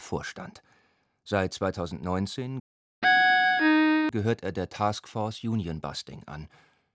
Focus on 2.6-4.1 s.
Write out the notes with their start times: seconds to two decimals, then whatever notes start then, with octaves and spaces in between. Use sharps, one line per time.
3.03 F#5 G#6
3.62 D#4